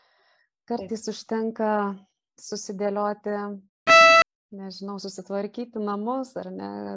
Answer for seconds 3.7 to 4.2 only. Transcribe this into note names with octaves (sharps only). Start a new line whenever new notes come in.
E5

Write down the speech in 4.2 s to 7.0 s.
nežinau, susitvarkyti namus ar ne,